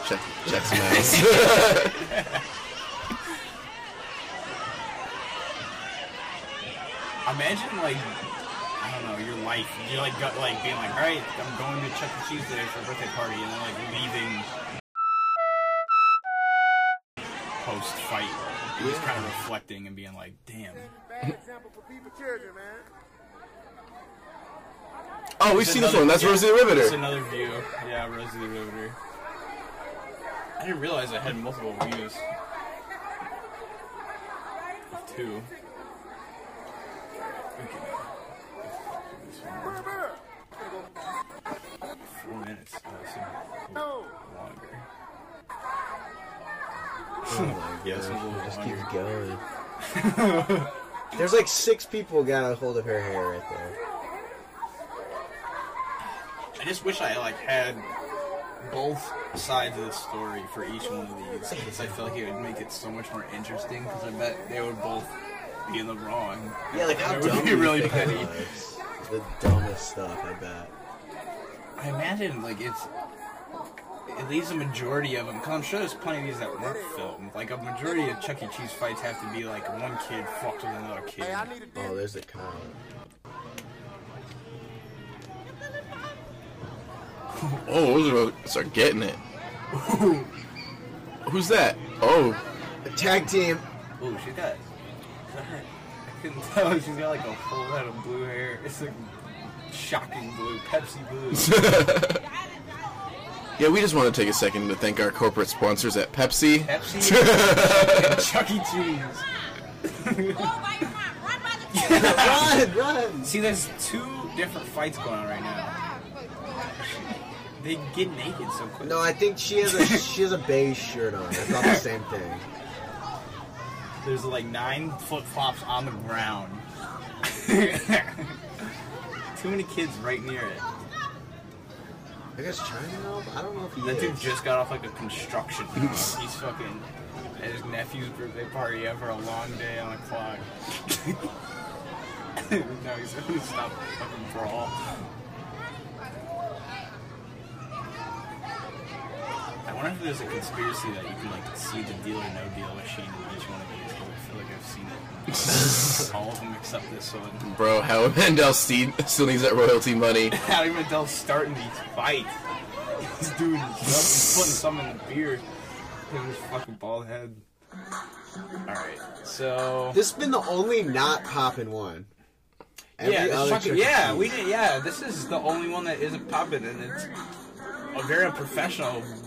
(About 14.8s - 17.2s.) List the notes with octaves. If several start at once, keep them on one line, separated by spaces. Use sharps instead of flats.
E6
E5
E6
F#5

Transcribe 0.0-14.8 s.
Check check's mouse. Imagine like I don't your life. You're like got like being like, all right, I'm going to Chuck E. Cheese today for a birthday party, and then like leaving